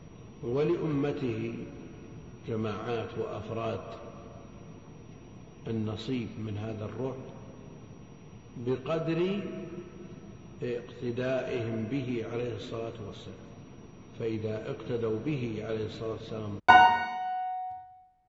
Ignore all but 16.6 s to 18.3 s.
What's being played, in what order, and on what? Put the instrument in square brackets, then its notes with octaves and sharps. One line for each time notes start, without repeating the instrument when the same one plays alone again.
[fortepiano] F#5 A#5